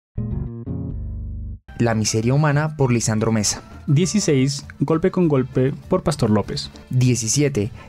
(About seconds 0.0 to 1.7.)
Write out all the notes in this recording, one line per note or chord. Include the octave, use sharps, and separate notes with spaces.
D#1 A#2 G#3
F#1 C#2 A#2 F#3
A#2
F2 A#2 C#3
G1 D2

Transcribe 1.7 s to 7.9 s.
La miseria humana por Lisandro Mesa. 16. Golpe con golpe por Pastor López. 17.